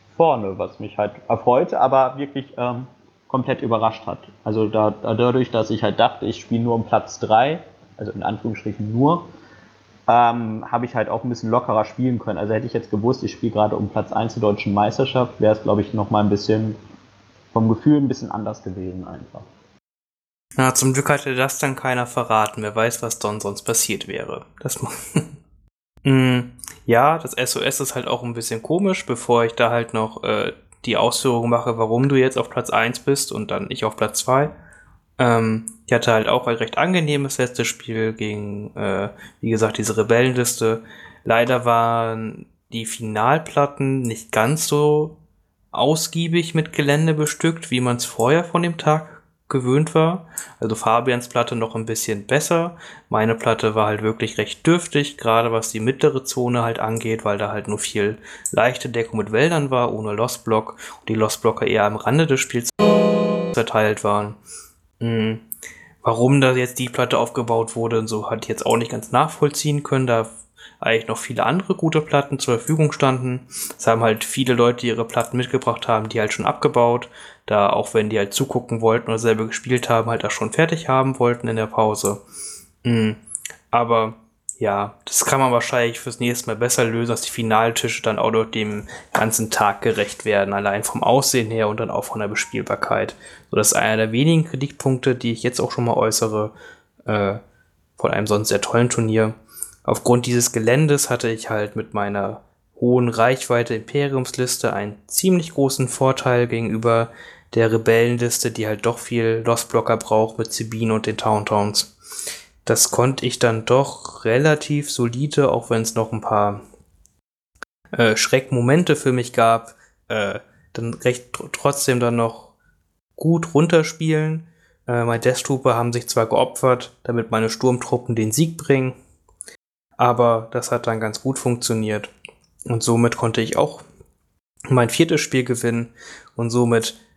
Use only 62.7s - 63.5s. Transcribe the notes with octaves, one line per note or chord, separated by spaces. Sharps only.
G2 F3 G#3